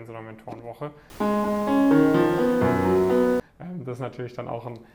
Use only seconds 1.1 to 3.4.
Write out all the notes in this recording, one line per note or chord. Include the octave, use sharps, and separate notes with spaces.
G#3
G#3
C#4
D#3
F3
B3
F#2
F#3
B3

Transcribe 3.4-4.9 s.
Ähm, das ist natürlich dann auch ein